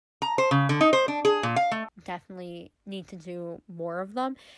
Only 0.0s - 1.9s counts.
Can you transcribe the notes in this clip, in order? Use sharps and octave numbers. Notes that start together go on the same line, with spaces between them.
A#5
C5
C#3
D3
D#4
C5
D4
G#4
A#2
F5
A3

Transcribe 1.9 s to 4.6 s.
definitely need to do more of them.